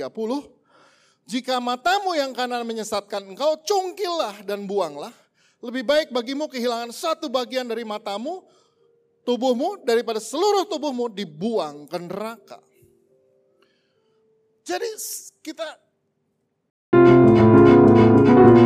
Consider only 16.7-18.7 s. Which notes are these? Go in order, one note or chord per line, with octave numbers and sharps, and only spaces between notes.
C3 F4
C3
A2
A2
C#3 F4
B3
A2
A2
C#3
B3
F#4
A#2 F4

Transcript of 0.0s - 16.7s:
30, jika matamu yang kanan menyesatkan engkau, cungkillah dan buanglah. Lebih baik bagimu kehilangan satu bagian dari matamu tubuhmu daripada seluruh tubuhmu dibuang ke neraka. Jadi kita